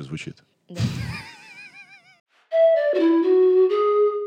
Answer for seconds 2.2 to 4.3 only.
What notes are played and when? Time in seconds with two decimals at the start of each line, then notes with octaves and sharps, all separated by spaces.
2.52 E5
2.76 D5
2.94 F#4
3.00 E4
3.23 F#4
3.69 G#4